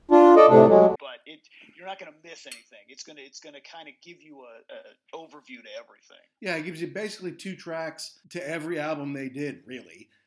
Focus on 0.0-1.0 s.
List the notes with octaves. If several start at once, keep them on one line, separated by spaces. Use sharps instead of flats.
D4 F4
A4 D5 D#5
A2 C3 D4
F#3 G#3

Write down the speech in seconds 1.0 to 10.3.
But it you're not going to miss anything. It's gonna it's gonna kind of give you a, a overview to everything. Yeah, it gives you basically two tracks to every album they did, really.